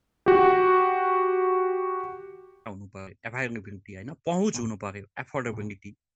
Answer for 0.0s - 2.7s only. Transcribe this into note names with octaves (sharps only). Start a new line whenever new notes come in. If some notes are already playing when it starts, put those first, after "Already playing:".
F#4 G4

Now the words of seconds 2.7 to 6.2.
हुनु पर्यो एभाइलेबिलिटी होइन? पहुँच हुनु पर्यो एफोर्डेबिलिटी।